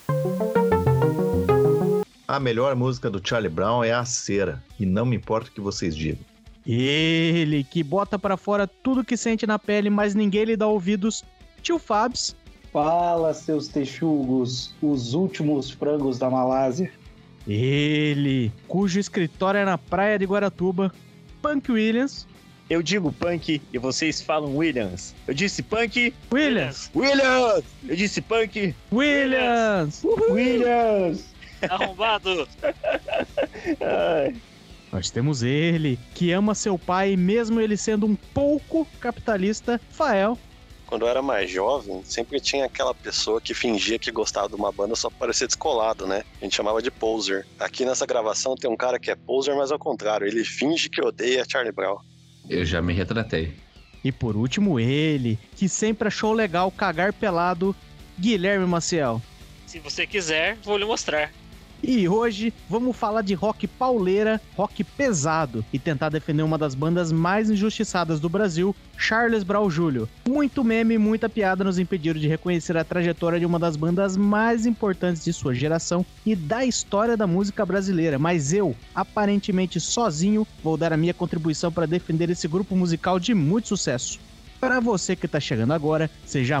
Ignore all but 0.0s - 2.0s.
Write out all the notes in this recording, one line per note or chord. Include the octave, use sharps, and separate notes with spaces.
D3 C5
F#3
A3
F#3 A#4
F2 A4
C3 A4
D#3 A#4
F#3
F2
C3 G#4
D#3
F#3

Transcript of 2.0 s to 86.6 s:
A melhor música do Charlie Brown é a cera, e não me importa o que vocês digam. Ele, que bota para fora tudo que sente na pele, mas ninguém lhe dá ouvidos, tio Fabs. Fala, seus texugos, os últimos frangos da Malásia. Ele, cujo escritório é na praia de Guaratuba, Punk Williams. Eu digo Punk e vocês falam Williams. Eu disse Punk. Williams! Williams! Eu disse Punk. Williams! Williams! Arrombado! Ai, Nós temos ele, que ama seu pai, mesmo ele sendo um pouco capitalista, Fael. Quando eu era mais jovem, sempre tinha aquela pessoa que fingia que gostava de uma banda só para parecer descolado, né? A gente chamava de poser. Aqui nessa gravação tem um cara que é poser, mas ao contrário, ele finge que odeia Charlie Brown. Eu já me retratei. E por último, ele, que sempre achou legal cagar pelado, Guilherme Maciel. Se você quiser, vou lhe mostrar. E hoje vamos falar de rock pauleira, rock pesado e tentar defender uma das bandas mais injustiçadas do Brasil, Charles Brown Jr. Muito meme e muita piada nos impediram de reconhecer a trajetória de uma das bandas mais importantes de sua geração e da história da música brasileira, mas eu, aparentemente sozinho, vou dar a minha contribuição para defender esse grupo musical de muito sucesso. Para você que está chegando agora, seja